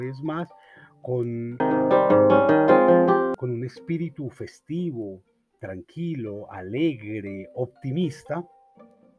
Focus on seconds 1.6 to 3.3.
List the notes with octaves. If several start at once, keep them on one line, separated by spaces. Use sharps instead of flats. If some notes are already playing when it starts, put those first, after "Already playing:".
Already playing: C3 D#3 G#3 D#4
G#2
G3 C4
G#2
G3 C#4
D#3
G#3 C4 F4
F3
C4 G4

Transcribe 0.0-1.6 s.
vez más con,